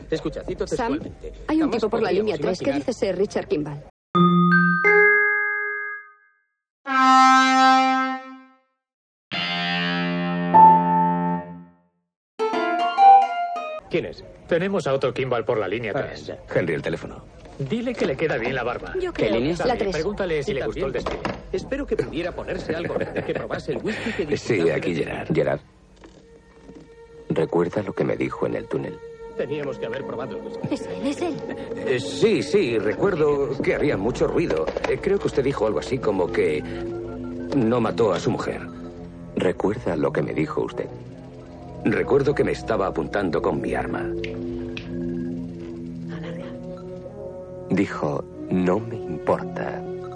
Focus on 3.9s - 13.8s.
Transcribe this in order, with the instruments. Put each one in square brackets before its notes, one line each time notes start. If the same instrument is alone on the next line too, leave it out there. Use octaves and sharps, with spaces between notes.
[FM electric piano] F3 [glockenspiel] D#6
[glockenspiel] G6
[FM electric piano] G#4 [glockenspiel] G#6 C7
[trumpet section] C4
[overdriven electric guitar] F2 F5
[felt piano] A5
[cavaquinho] A4
E4 F4 F5
F5 C6 C#6
B4 G5
F5
D#5